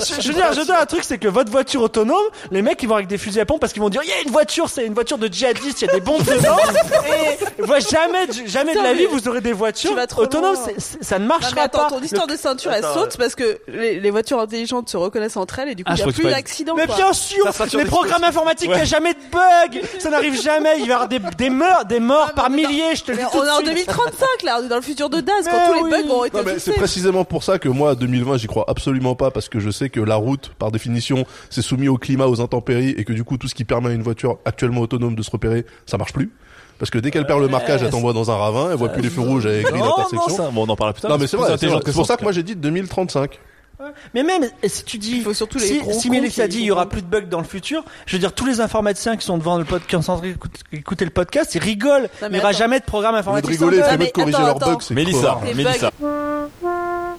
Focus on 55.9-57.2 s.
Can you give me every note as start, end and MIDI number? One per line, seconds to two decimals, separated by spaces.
56.00 56.44 62
56.62 57.13 65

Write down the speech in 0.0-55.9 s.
Je, je veux dire, je dire un truc, c'est que votre voiture autonome, les mecs ils vont avec des fusils à pompe parce qu'ils vont dire, il y a une voiture, c'est une voiture de djihadistes, il y a des bombes dedans. et voilà, jamais, de- jamais de la vie vous aurez des voitures autonomes. ça ne marchera attends, pas. ton histoire de ceinture, elle saute parce que les voitures intelligentes se reconnaissent entre elles et du coup, Ah, il n'y a plus tu d'accidents. Mais quoi. bien sûr, Ça les programmes informatiques, il n'y a jamais de bug. Ça n'arrive jamais. Il va y avoir des, des morts, des morts par milliers, je te le dis on est en de suite. 2035 là, on est dans le futur de Daz quand tous les bugs vont être Non, mais c'est précisément pour ça que moi, 2020, j'y crois absolument pas parce que je sais que la route, par définition, c'est soumis au climat, aux intempéries et que du coup, tout ce qui permet à une voiture actuellement autonome de se repérer, ça marche plus. Parce que dès qu'elle perd le marquage, elle t'envoie dans un ravin, elle voit plus les feux rouges avec grille Non, non, d'intersection. ça, bon, on en parlera plus tard. Non, mais c'est vrai. C'est pour ça que moi j'ai dit 2035. Mais même si tu dis, Il faut surtout les si, gros si Mélissa dit il y aura plus de bugs dans le futur, je veux dire tous les informaticiens qui sont devant le podcast, qui sont en train d'écouter écouter le podcast, ils rigolent. il n'y aura attends. jamais de programme lieu de informatique. rigoler, mais de corriger attends, leurs attends. bugs, c'est Mélissa. Tes Mélissa.